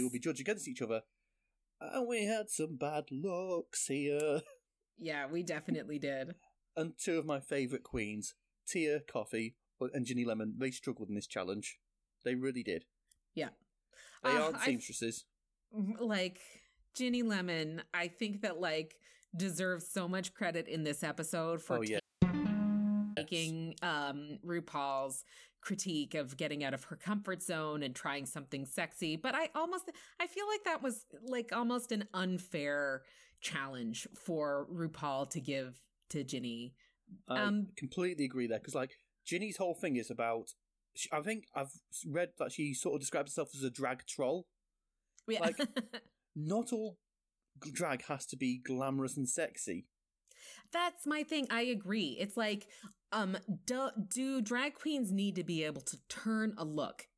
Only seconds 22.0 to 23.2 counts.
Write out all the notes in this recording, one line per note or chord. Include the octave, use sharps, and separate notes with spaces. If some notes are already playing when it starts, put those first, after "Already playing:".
F3
D4
G#3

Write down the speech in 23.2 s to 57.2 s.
taking um RuPaul's critique of getting out of her comfort zone and trying something sexy. But I almost I feel like that was like almost an unfair challenge for RuPaul to give to Ginny. I Um, completely agree there because, like, Ginny's whole thing is about. She- I think I've read that she sort of describes herself as a drag troll. Yeah. Like- Not all drag has to be glamorous and sexy. That's my thing. I agree. It's like, um, do, do drag queens need to be able to turn a look?